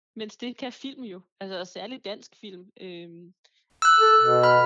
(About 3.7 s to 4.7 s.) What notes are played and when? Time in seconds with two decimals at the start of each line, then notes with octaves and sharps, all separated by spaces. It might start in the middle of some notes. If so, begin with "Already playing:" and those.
3.82 E6 F#6
4.00 A4
4.21 B2
4.43 B5 F6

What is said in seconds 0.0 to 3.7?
Mens det kan film jo, altså særligt dansk film, øh,